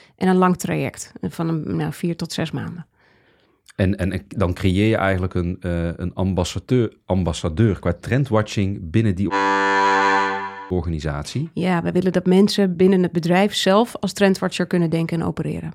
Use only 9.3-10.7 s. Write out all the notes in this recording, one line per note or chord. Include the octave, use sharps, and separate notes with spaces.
G2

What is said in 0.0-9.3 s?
en een lang traject van een, nou, vier tot zes maanden. En, en dan creëer je eigenlijk een, eh, een ambassadeur, ambassadeur qua trendwatching binnen die